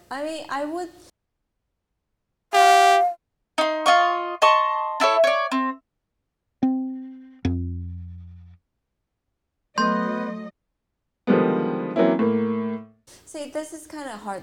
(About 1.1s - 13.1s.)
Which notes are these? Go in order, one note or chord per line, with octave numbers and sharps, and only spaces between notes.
G4 F5
D#4 C6
F4 D#5 C#6
D#5 A5 C6 C#6
D4 E4 A4 C#5
C#5 D5
C4
C4
F2
F#3 A3 B3 D#5 C6 G6
D3 D#3 F3 G3 G#3 B3
E3 F#3 A#3 C4 C#4 E4
A2 A#3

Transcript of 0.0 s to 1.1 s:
I mean, I would